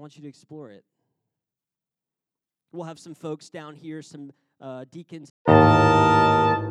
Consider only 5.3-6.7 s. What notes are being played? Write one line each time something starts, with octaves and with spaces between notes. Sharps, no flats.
A1 D#2 G#2 A#4 D#5 A5